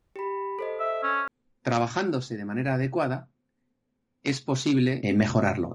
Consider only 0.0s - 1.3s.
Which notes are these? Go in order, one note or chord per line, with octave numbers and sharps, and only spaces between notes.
G4 B5
A4 C5 D#5
E5
C#4